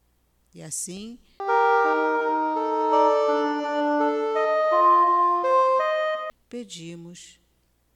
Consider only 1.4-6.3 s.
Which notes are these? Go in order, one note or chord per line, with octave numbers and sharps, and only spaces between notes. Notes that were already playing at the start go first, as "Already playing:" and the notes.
Already playing: G4
A#4
D#4
D#4
A4
D5
D4
D4
A4
D#5
F4
F4
C5
D#5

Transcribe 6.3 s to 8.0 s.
pedimos